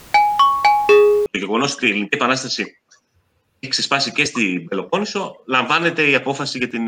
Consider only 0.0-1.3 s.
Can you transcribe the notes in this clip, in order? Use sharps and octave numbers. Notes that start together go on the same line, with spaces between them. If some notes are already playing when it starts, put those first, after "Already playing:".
G#5
C#6
G#5
G#4